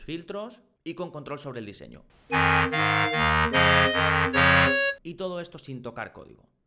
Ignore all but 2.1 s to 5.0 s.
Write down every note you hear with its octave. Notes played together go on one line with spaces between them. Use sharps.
F2 D#3 G#5
G#2 D#3 F5
D#2 D#3
F2 C#3 F3 D#5
F2 D#3
F2 C#3 F3 C#5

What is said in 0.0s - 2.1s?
filtros, y con control sobre el diseño.